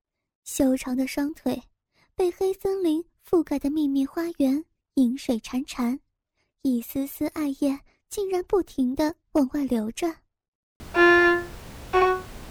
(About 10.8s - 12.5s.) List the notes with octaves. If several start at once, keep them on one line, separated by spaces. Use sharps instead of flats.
F4
F#4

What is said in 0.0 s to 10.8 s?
修长的双腿被黑森林覆盖的秘密花园，饮水潺潺，一丝丝艾叶竟然不停的往外流着。